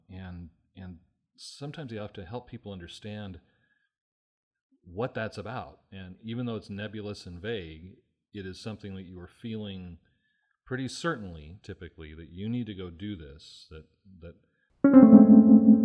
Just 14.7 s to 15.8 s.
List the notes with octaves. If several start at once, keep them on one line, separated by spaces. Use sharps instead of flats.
C#4
C4
A3
G#3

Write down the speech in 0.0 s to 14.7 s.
and and sometimes you have to help people understand what that's about. And even though it's nebulous and vague, it is something that you are feeling pretty certainly, typically, that you need to go do this, that, that